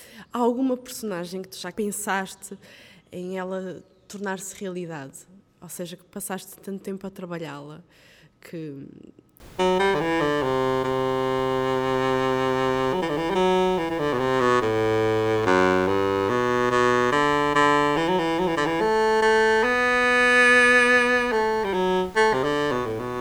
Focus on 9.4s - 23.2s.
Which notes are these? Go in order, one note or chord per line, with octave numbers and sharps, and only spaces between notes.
F#3
G3
D3
E3
D3
C3
C3
F#3
E3
D3
E3
G3
F#3
E3
E3
D3
B2
C3
B2
A2
F#2
G2
B2
B2
D3
D3
E3
F#3
E3
F#3
E3
D3
E3
A3
A3
B3
A3
G3
F#3
A3
C3
D3
B2
A2
B2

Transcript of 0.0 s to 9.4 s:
Há alguma personagem que tu já pensaste em ela tornar-se realidade? Ou seja, que passaste tanto tempo a trabalhá-la que